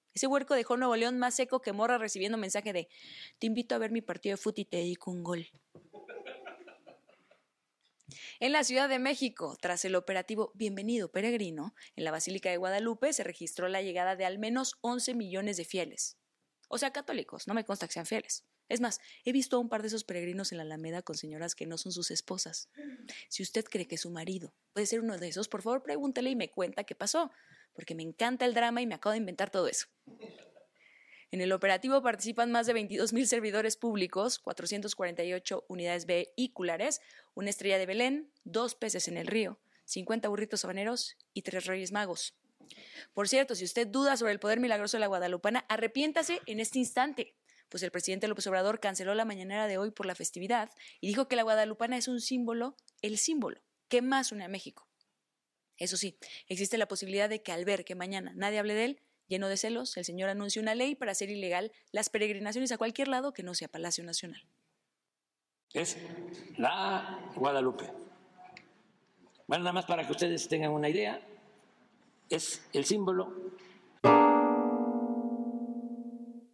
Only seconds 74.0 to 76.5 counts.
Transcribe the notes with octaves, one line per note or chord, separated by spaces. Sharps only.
A#3 B3 D4 G#4